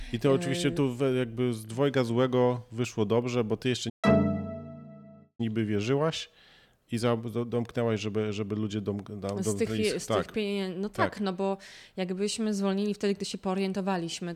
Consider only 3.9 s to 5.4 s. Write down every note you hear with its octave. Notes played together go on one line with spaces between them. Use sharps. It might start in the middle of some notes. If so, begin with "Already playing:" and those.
F#2 D3 G#3 A#3 E5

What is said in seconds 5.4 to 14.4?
niby wierzyłaś i domknęłaś, żeby, żeby ludzie dom, dom, Z tych, z tak. tych pieniędzy. No tak, Tak. no bo jakbyśmy zwolnili wtedy, gdy się porientowaliśmy